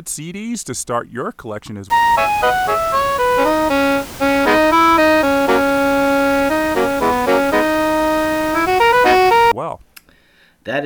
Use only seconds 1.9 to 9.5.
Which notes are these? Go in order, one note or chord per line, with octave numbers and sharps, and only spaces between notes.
A#5
C#5 E5 G#5
B4 D#5 F#5
G#4 C#5 E5
C#5
B4
C#4
D#4
C#4
C#4
G#3 B3 D#4
E4
D#4
C#4
F#3 A#3 C#4
D#4
F#3 A#3 C#4
E3 G#3 B3
F#3 A#3 C#4
G#3 B3 D#4
E4
F#4
A#4
B4
B3 D#4 F#4
A#4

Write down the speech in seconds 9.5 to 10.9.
well. That